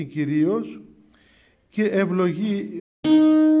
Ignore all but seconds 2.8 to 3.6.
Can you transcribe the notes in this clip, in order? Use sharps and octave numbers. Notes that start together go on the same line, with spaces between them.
D#4